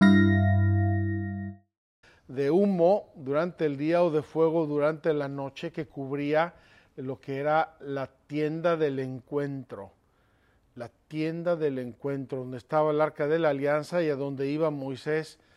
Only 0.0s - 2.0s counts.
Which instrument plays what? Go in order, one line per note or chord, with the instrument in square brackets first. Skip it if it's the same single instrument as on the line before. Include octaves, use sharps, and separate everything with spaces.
[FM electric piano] G2 E4 F5 A#6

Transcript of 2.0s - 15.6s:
de humo durante el día o de fuego durante la noche que cubría lo que era la tienda del encuentro, la tienda del encuentro, donde estaba el arca de la alianza y a donde iba Moisés